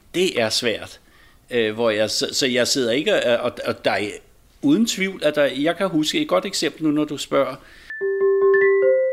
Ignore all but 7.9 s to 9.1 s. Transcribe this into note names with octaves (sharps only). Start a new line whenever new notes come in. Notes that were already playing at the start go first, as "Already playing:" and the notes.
Already playing: A6
G4
G4
G4
A6
G4 B6
C5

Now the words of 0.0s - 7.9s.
det er svært. Øh, hvor jeg, så, så jeg sidder ikke, og, og der er uden tvivl, at der, jeg kan huske et godt eksempel nu, når du spørger,